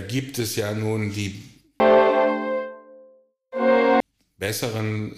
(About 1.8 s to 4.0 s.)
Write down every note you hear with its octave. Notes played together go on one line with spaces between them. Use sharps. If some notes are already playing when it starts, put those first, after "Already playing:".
Already playing: A3 D4 G4 C5
A#3 C#4 F#4 C5